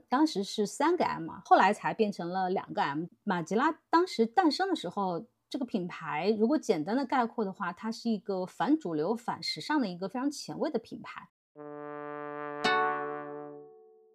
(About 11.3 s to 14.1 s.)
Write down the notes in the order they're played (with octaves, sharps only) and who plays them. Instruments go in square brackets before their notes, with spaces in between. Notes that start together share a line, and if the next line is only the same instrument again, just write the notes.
[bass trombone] D3
[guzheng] F#4 A4 F#5